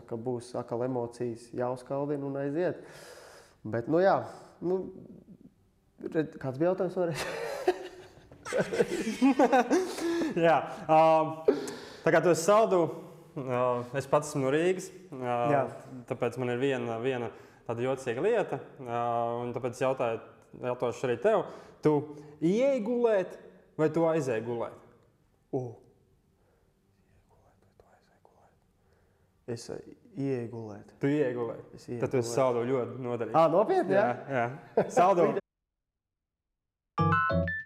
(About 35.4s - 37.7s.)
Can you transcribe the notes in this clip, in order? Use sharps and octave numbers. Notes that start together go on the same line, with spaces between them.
G2 D3 E3 A#4 G#5 D6
C6 E6 F#6
F2 E3 F3 C#5 E5
A6